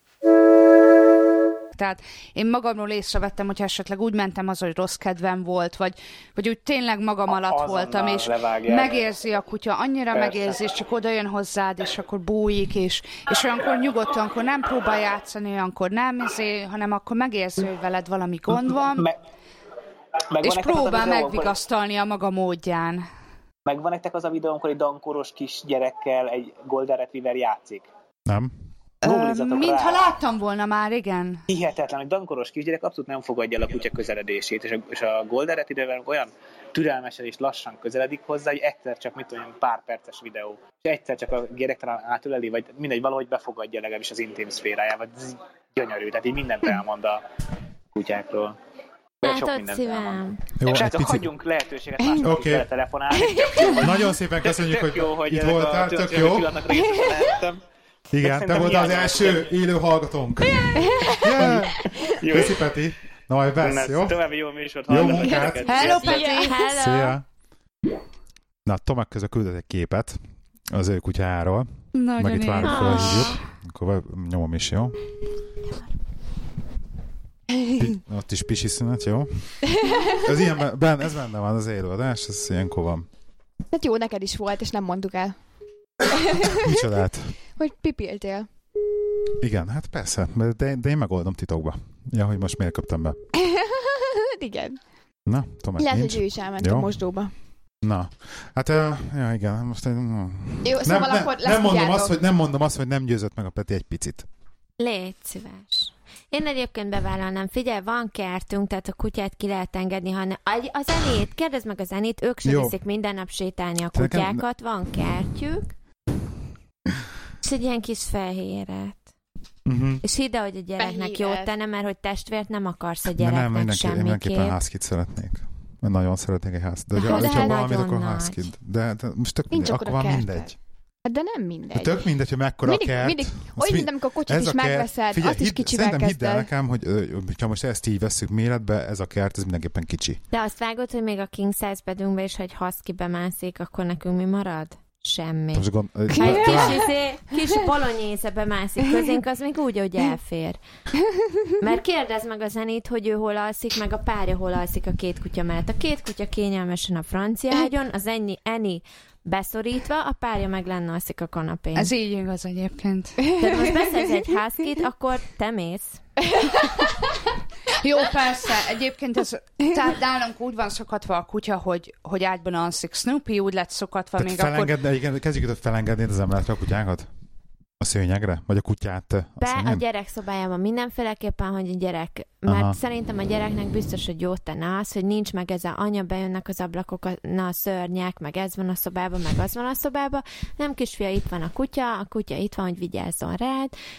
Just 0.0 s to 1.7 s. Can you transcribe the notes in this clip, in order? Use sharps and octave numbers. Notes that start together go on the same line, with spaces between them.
E4 A4 C#5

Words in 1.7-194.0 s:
Tehát én magamról észrevettem, hogy esetleg úgy mentem az, hogy rossz kedvem volt, vagy, vagy úgy tényleg magam alatt Azonnal voltam, és levágják. megérzi a kutya, annyira Persze. megérzi, és csak oda jön hozzád, és akkor bújik, és, és olyankor nyugodtan, akkor nem próbál játszani, olyankor nem, izé, hanem akkor megérzi, hogy veled valami gond van, Me- megvan és próbál megvigasztalni a maga módján. Megvan nektek az a videó, amikor egy dankoros kis gyerekkel egy Golden Retriever játszik? Nem? Mintha láttam volna már, igen. Hihetetlen, hogy dankoros kisgyerek abszolút nem fogadja el a kutya közeledését, és a, és a Golden Retriever olyan türelmesen és lassan közeledik hozzá, hogy egyszer csak, mit tudom, én, pár perces videó. És egyszer csak a gyerek talán átöleli, vagy mindegy, valahogy befogadja legalábbis az intim szférájába. Ez gyönyörű, tehát így mindent elmond a kutyákról. Sok Hát elmond. szívem. Jó, egy Srácok, picit. hagyjunk lehetőséget másoknak Oké. okay. telefonálni. Nagyon szépen köszönjük, hogy jó, hogy itt voltál, tök jó. Igen, te voltál az első élő hallgatónk. Yeah. Jó, Köszi, Peti. Na, majd vesz, jó? További jó műsort Jó munkát. Hello. Peti! Hello! Szia! Na, Tomek közben küldött egy képet az ő kutyáról, Nagyon meg itt várunk édes. felhívjuk. Akkor nyomom is, jó? Pi- ott is pisi szünet, jó? Ez ilyen, ben, ez benne van az élőadás, ez ilyenkor van. Hát jó, neked is volt, és nem mondtuk el, Micsodát? hogy pipiltél. Igen, hát persze, de, de én megoldom titokba. Ja, hogy most miért köptem be. Igen. Na, Tomek Lehet, nincs. hogy ő is elment Jó. a mosdóba. Na, hát, uh, ja igen, most uh, Jó, nem, szóval nem, akkor lesz nem, mondom azt, hogy, nem mondom azt, hogy nem győzött meg a Peti egy picit. Légy szíves. Én egyébként bevállalnám. Figyelj, van kertünk, tehát a kutyát ki lehet engedni, hanem a zenét, kérdezd meg a zenét, ők se viszik minden nap sétálni a kutyákat, van kertjük, és egy ilyen kis fehéret. Uh-huh. És hidd el, hogy a gyereknek Fehéret. jót tenne, mert hogy testvért nem akarsz a De gyereknek nem, mindenki, én mindenképpen házkit szeretnék. Én nagyon szeretnék egy ház. De De hogyha lehet valamit, akkor házkit. De, de most tök Nincs mindegy, akkor van mindegy. Hát de nem De mindegy. tök mindegy, hogy mekkora mindig, a kert. mindig, Azt olyan, mi- mint amikor kocsit is a kert- megveszed, figyelj, azt is hidd- kicsivel Szerintem hidd el nekem, hogy ha most ezt így veszük méretbe, ez a kert, ez mindenképpen kicsi. De azt vágod, hogy még a king size bedünkbe is, hogy husky bemászik, akkor nekünk mi marad? Semmi. Most gond, Ha egy kis, izé, kis polonyésze bemászik közénk, az még úgy, hogy elfér. Mert kérdezd meg a zenét, hogy ő hol alszik, meg a párja hol alszik a két kutya mellett. A két kutya kényelmesen a francia ágyon, az ennyi, ennyi beszorítva, a párja meg lenne alszik a kanapén. Ez így igaz egyébként. Tehát most beszélsz egy házkit, akkor te mész. Jó, persze. Egyébként ez, tehát nálunk úgy van szokatva a kutya, hogy, hogy ágyban alszik Snoopy, úgy lett szokatva Tehát még akkor... felengedni, igen, kezdjük itt felengedni az emeletre a kutyákat? A szőnyegre? Vagy a kutyát? a Be a szőnyen? gyerek szobájában mindenféleképpen, hogy a gyerek, mert Aha. Szerintem a gyereknek biztos, hogy jót tenne az, hogy nincs meg ez a anya, bejönnek az ablakok, na a szörnyek, meg ez van a szobában, meg az van a szobában. Nem kisfia, itt van a kutya, a kutya itt van, hogy vigyázzon rád,